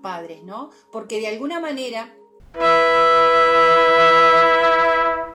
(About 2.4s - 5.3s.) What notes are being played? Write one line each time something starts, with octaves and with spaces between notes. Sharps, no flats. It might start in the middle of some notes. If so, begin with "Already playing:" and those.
E4 B4 E5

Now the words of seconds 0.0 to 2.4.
padres, ¿no? Porque de alguna manera